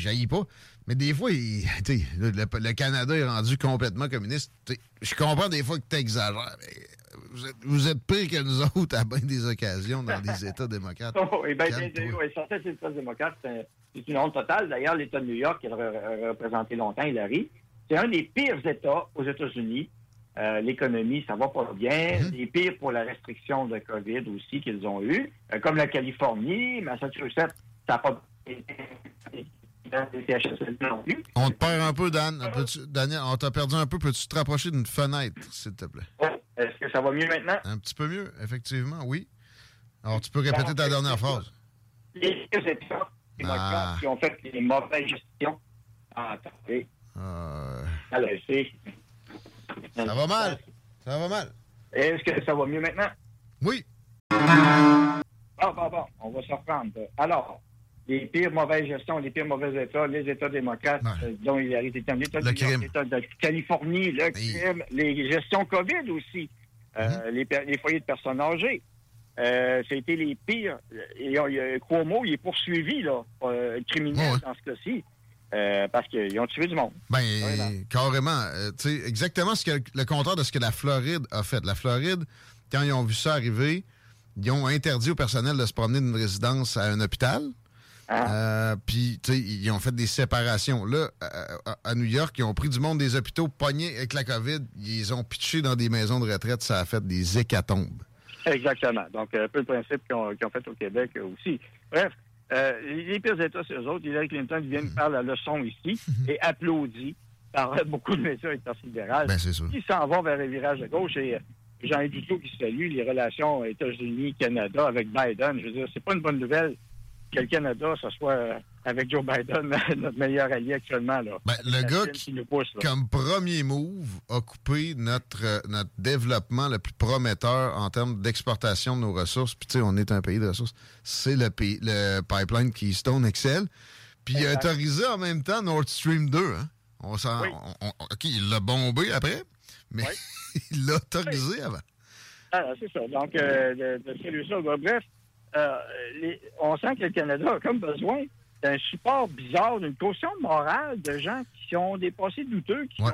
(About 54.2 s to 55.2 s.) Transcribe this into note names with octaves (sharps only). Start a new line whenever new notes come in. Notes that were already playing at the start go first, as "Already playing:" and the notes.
G#2
D3
E3
D#3
D3